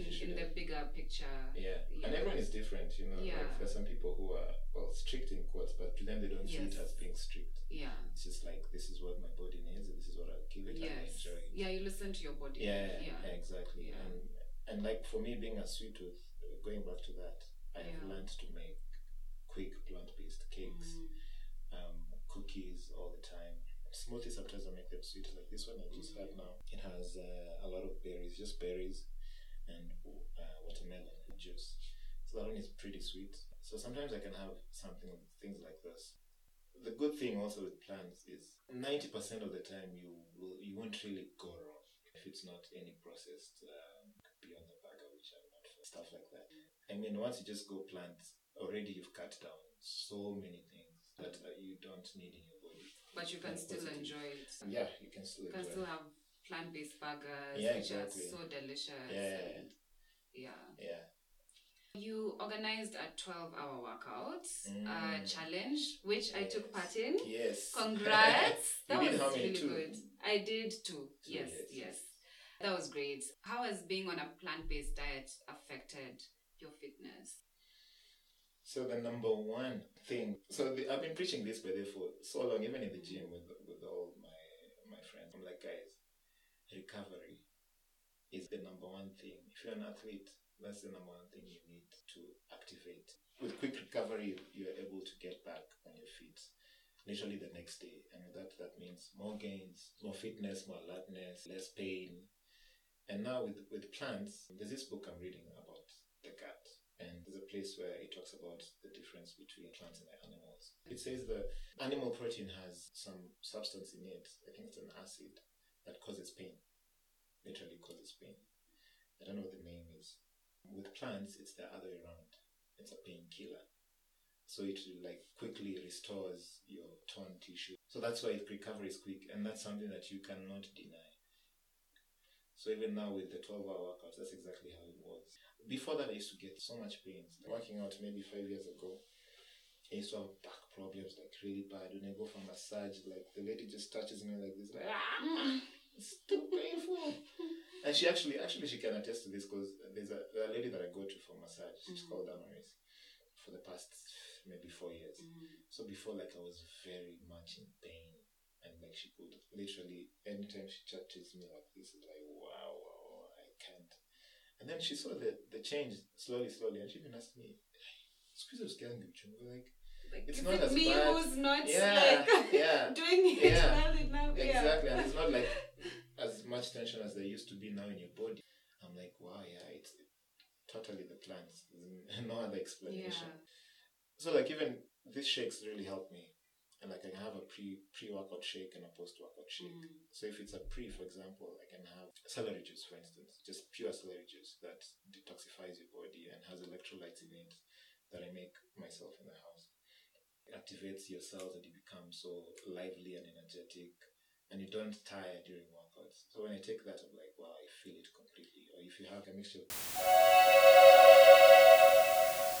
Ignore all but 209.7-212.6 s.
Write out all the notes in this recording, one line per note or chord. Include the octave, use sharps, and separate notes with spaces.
C#5 E5 F#5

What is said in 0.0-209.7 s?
it in the shouldn't. bigger picture. Yeah. Yeah. And everyone is different, you know. Yeah. Like there's some people who are well strict in quotes, but to them they don't see it as being strict. Yeah. It's just like this is what my body needs, and this is what I'll give it and I Yes. enjoy it. Yeah, you listen to your body. Yeah, Yeah. exactly. And and like for me being a sweet tooth, going back to that, I have learned to make quick plant based cakes, Mm. um, cookies all the time. Smoothies sometimes I make them sweet, like this one I just Mm-hmm. had now. It has uh, a lot of berries, just berries and uh, watermelon juice. So that one is pretty sweet. So sometimes I can have something, things like this. The good thing also with plants is 90% of the time you will, you won't really go wrong if it's not any processed um, beyond the burger, which I'm not for, stuff like that. I mean, once you just go plant, already you've cut down so many things that uh, you don't need in your body. But you can still positive. enjoy it. Yeah, you can still You can still have plant based burgers, Yeah, which exactly. are so delicious. Yeah. yeah. Yeah. You organized a 12 hour workout uh, Mm. challenge, which I took part in. Yes. Congrats! That was really Two? good. I did too. Yes, yes. yes. That was great. How has being on a plant based diet affected your fitness? So the number one thing. So the, I've been preaching this by the for so long, even in the gym with with all my my friends. I'm like, guys, recovery is the number one thing. If you're an athlete, that's the number one thing you need to activate. With quick recovery, you're able to get back on your feet literally the next day. And that, that means more gains, more fitness, more alertness, less pain. And now with with plants, there's this book I'm reading about the gut, and there's a place where it talks about the difference between plants and animals. It says the animal protein has some substance in it. I think it's an acid that causes pain. Literally causes pain. I don't know what the name is. With plants, it's the other way around. It's a painkiller. So it like quickly restores your torn tissue. So that's why recovery is quick, and that's something that you cannot deny. So even now with the 12 hour workouts, that's exactly how it was. Before that, I used to get so much pain. Working out maybe five years ago, I used to have back problems like really bad. When I go for massage, like the lady just touches me like this, like ah, it's too painful. And she actually, actually, she can attest to this because there's a, a lady that I go to for massage. She's Mhm. called Amaris for the past maybe four years. So before, like, I was very much in pain. And, like, she could literally, anytime she touches me like this, it's like, wow, wow, I can't. And then she saw the, the change slowly, slowly. And she even asked me, squeeze of scan, like, Like, It's not it as me bad. who's not Yeah, like yeah, doing it yeah. well enough? exactly. Yeah. And it's not like as much tension as there used to be now in your body. I'm like, wow, yeah, it's totally the plants. There's no other explanation. Yeah. So like even these shakes really helped me. And like I can have a pre pre workout shake and a post workout shake. Mm. So if it's a pre, for example, I can have celery juice, for instance, just pure celery juice that detoxifies your body and has electrolytes in it that I make myself in the house. It activates your cells and you become so lively and energetic and you don't tire during workouts. So when I take that, I'm like, wow, I feel it completely. Or if you have a mixture of